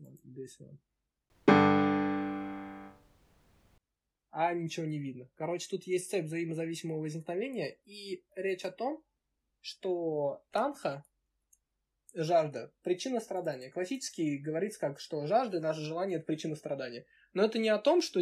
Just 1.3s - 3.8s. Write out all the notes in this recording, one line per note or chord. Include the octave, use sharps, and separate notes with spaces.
G2 D3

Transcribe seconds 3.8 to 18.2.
А ничего не видно. Короче, тут есть цепь взаимозависимого возникновения, и речь о том, что танха жажда– причина страдания. Классически говорится как, что жажда– наше желание– это причина страдания. Но это не о том, что